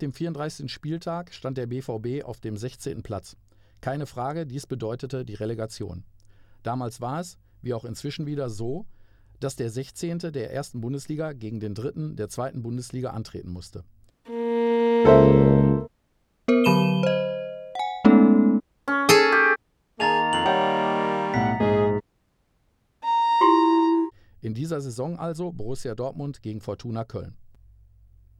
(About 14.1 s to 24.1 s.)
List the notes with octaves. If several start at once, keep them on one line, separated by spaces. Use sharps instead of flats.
A#3
C#2 A4 C5 E5
B3 A#4 C5
D3 F#3 B5 D#7 E7 G7
C5 D#5
F#5 G#5
G#3 A3 B3 C#4 D#4 A4
C#4
G#4 A4
G4
D#3 A#3 G#4 A5 A#5 A6 F7
F2 F#7
G3 C#5 F#5 G6
B1 A2 F#5 B6
A#1 G#2 G#3 D#4 G#4
A#5
E4 F4 G4 C6